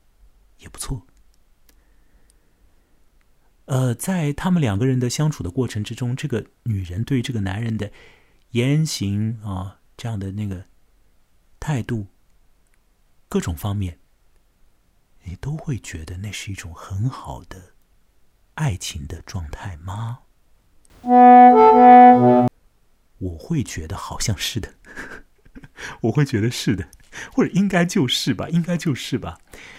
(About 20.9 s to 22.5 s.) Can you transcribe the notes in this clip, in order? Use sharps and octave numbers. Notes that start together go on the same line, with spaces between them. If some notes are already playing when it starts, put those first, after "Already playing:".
B3
A4
B3
B2